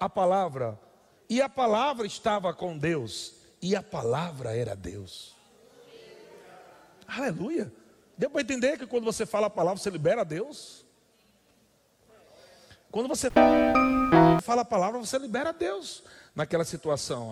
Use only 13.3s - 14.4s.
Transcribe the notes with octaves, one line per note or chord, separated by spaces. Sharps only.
B3 D#4 D5 E5 G5
C4 D#6 D7
E3 E4 F#4 F5 A#5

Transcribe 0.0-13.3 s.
a palavra, e a palavra estava com Deus, e a palavra era Deus. Aleluia. Deu para entender que quando você fala a palavra, você libera Deus? Quando você